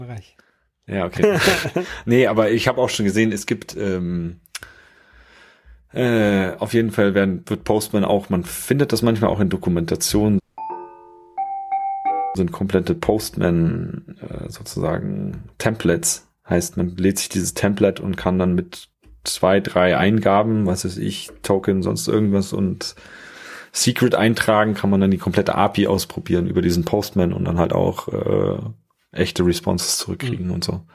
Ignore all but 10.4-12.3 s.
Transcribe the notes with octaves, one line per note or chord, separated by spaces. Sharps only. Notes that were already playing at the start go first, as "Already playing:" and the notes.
A5
F4 A4 C#5 A#5
G5
G5
D#4 G#4 B4 G5